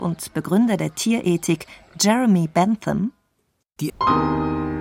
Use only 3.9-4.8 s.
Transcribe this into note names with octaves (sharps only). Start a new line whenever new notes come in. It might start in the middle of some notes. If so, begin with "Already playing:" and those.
C6
E2 C3 D#3 D#6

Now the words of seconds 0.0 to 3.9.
und Begründer der Tierethik Jeremy Bentham, die